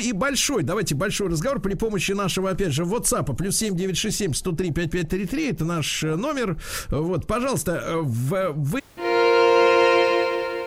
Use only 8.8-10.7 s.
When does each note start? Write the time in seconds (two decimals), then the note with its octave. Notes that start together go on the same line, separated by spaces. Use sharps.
9.01 F4 A#4 C5